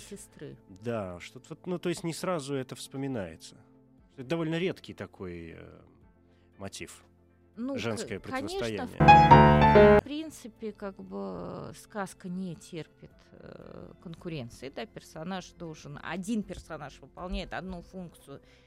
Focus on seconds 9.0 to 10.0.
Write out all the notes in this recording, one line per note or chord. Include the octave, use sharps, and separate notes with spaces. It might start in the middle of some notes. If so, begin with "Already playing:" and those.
Already playing: D2 E3
G#5
D2 A#5
A5
G#3